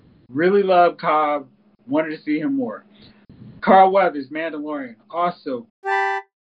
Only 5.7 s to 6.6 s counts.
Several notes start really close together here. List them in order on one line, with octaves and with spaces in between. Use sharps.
G4 A5 B5